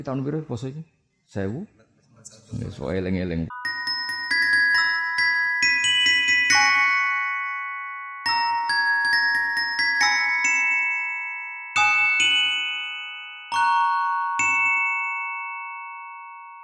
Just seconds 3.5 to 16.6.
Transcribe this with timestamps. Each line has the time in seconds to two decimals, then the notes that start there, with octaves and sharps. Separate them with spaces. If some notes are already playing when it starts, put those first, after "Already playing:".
Already playing: B5 D#6 F#6
3.65 A#6
3.87 A#6
4.09 A#6
4.31 G#6 B6
4.42 A#6
4.53 G#6
4.74 B5 E6 A#6
5.18 G#6 B6
5.63 B6 D#7
5.84 D#7 F#7
6.06 B6 D#7
6.28 B6 D#7
6.50 G#5 C#6 F#6 A#6 C#7
8.26 A#5 E6 A#6
8.69 G#6
9.05 G#6
9.13 A#6
9.35 A#6
9.57 A#6
9.79 G#6 B6
10.01 G#5 B5 E6 A#6 C#7
10.44 C#7 E7
11.76 G#5 D#6 F#6 C#7 E7
12.20 D#7 F#7
13.52 A#5 C#6 F#6
14.39 C#7 E7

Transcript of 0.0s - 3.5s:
tahun piro poso iki? 1000. So eling-eling,